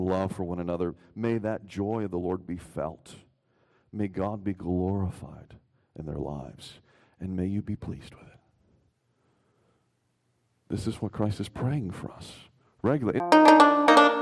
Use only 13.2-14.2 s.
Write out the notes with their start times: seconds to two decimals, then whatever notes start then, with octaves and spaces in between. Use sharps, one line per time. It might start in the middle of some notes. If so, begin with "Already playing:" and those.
Already playing: F3
13.32 D#4
13.45 D4 D#4
13.60 D4
13.88 A#3 D#4
13.97 D4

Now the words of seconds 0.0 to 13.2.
love for one another. May that joy of the Lord be felt. May God be glorified in their lives, and may you be pleased with it. This is what Christ is praying for us regularly,